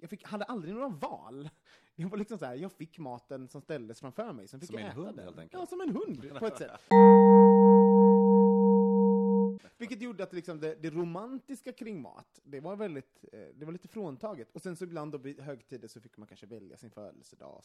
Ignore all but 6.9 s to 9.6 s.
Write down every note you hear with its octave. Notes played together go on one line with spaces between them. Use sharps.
G3 A#4 A#5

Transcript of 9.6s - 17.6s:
Vilket gjorde att liksom det, det romantiska kring mat, det var väldigt, eh, det var lite fråntaget. Och sen så ibland då vid högtider så fick man kanske välja sin födelsedag och